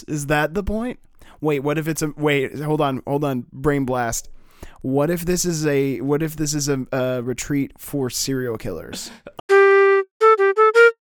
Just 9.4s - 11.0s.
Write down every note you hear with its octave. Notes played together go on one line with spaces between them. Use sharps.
G4
A4
G4
A4
A#4